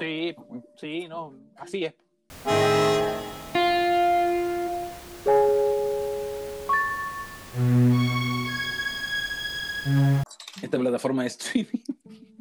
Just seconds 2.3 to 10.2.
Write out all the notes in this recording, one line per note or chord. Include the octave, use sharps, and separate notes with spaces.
A2 D#3 C4 G#4 E5
F4
G#4 C#5 G#5
C#6 A6
B2
C#6
G#6
C#3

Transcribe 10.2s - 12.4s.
Esta plataforma de streaming.